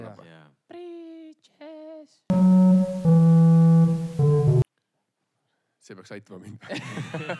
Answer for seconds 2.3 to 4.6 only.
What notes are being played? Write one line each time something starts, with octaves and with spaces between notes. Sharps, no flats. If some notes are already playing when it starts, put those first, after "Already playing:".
Already playing: F#3
E3
D3
B2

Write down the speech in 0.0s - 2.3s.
annab yeah.?